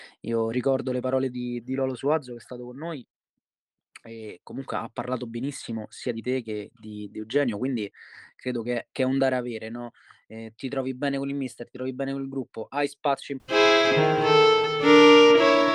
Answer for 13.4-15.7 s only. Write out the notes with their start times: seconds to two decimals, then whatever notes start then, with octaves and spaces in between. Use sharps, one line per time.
13.50 E4 G#4 C5
13.95 D#3
14.24 A4
14.81 D4 A#4
15.37 E4 C#5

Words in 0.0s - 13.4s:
Io ricordo le parole di di Lolo Suazo che è stato con noi e comunque ha parlato benissimo sia di te che di di Eugenio, quindi credo che che è un dare avere, no, ehm, ti trovi bene con il mister, ti trovi bene col gruppo, hai spazio in